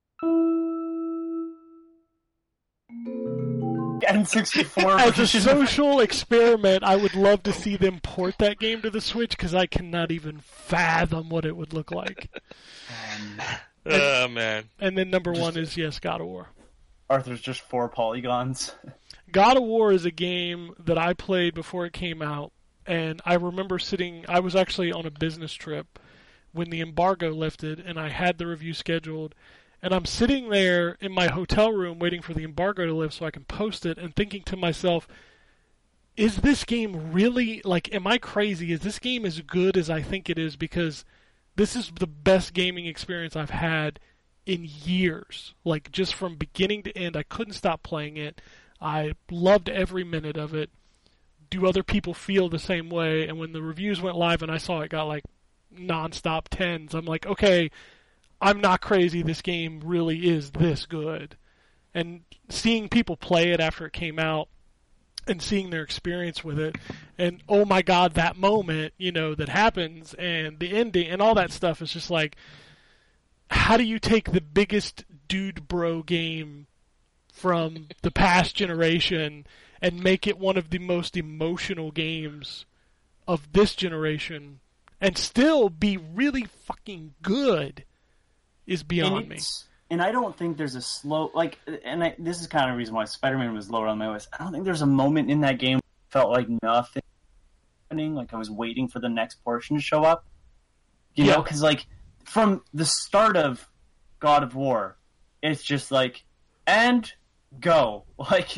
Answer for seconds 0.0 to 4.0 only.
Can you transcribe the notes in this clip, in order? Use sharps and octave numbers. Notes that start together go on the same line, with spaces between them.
E4 E6
A#3
B3 C4 F4 A4 C5
C3 E3
C3 A#3 G#4
E4 G5
D#3 C6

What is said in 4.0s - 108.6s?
N64 as a social experiment, I would love to see them port that game to the Switch because I cannot even fathom what it would look like. Um, oh man. And then number one is yes, God of War. Arthur's just four polygons. God of War is a game that I played before it came out, and I remember sitting. I was actually on a business trip when the embargo lifted, and I had the review scheduled. And I'm sitting there in my hotel room waiting for the embargo to lift so I can post it, and thinking to myself, "Is this game really like? Am I crazy? Is this game as good as I think it is? Because this is the best gaming experience I've had in years. Like just from beginning to end, I couldn't stop playing it. I loved every minute of it. Do other people feel the same way? And when the reviews went live and I saw it got like nonstop tens, I'm like, okay, I'm not crazy. This game really is this good. And seeing people play it after it came out and seeing their experience with it and oh my god that moment you know that happens and the ending and all that stuff is just like how do you take the biggest dude bro game from the past generation and make it one of the most emotional games of this generation and still be really fucking good is beyond me. And I don't think there's a slow like, and I, this is kind of the reason why Spider-Man was lower on my list. I don't think there's a moment in that game felt like nothing happening. Like I was waiting for the next portion to show up. You know, because like from the start of God of War, it's just like and go. Like